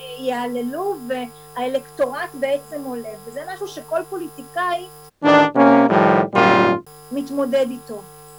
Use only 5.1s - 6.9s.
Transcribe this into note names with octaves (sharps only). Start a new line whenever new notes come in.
A1 D#3 D4
C3 A#3 C#4
A2 D#3 F3 G3
G#1 F#2 A#2 G3 F4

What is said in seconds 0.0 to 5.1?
יעללו, והאלקטורט בעצם עולה. וזה משהו שכל פוליטיקאי